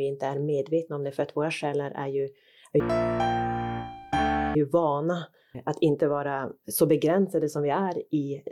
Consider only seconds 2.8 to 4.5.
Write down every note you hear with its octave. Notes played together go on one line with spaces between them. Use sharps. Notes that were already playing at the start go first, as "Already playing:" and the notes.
Already playing: A#1 A#2 F3 A#3
E5
G5
D2 D3 A3 G5